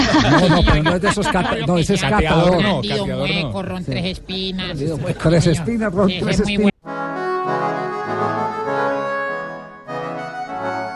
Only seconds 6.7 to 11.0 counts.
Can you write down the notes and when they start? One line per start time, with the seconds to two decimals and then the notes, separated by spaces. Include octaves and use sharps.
6.85 E3 G#3 C#4
7.15 F#4
7.45 C#3 E3 G#3 F#4
7.60 G#4
7.75 F#4
7.90 G#4
8.06 A2 E3 G#3 B3 F#4
8.21 G#4
8.36 A4
8.51 A4
8.66 C#3 G#3 C#4 C#5
8.77 B4
8.86 C#5
9.27 E3 G#3 B3
9.87 C#3 E3 B3 D#5
10.02 E5
10.17 F#5
10.33 F#5
10.48 A2 F#3 A3 C#4 E5
10.63 F#5